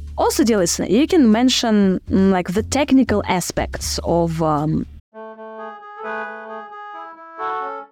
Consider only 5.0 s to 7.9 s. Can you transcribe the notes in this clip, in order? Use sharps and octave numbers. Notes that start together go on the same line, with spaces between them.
A3
A3
G#4
G#4
A4
A3 G#4 B4
A3
G#4
G#4
E4
E4
F#4 A4
C#4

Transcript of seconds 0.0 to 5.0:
Also, dear listener, you can mention mm, like the technical aspects of um,